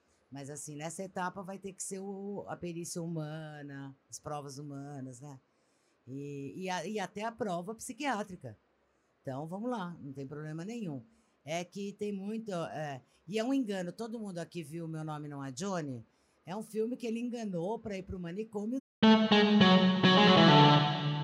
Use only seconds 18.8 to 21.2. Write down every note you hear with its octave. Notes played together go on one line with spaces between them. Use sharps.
A3
G#3
F#3
F#3
G#3
F#3
E3
D3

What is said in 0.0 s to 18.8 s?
Mas assim, nessa etapa vai ter que ser o, a perícia humana, as provas humanas, né? E, e, a, e até a prova psiquiátrica. Então vamos lá, não tem problema nenhum. É que tem muito. É, e é um engano, todo mundo aqui viu Meu Nome Não é Johnny. É um filme que ele enganou para ir para o manicômio.